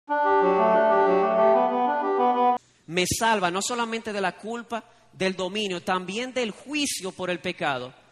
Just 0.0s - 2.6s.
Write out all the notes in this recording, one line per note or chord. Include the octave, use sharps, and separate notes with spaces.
D4
G4
F#3
A3
D4
G4
F#3
A3
G4
B3
B3
D4
G4
B3
B3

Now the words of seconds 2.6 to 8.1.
me salva no solamente de la culpa, del dominio, también del juicio por el pecado,